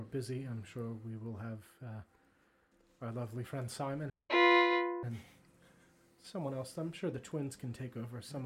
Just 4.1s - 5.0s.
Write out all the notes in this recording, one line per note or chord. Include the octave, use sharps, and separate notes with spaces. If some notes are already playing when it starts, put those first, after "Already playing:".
F4 B4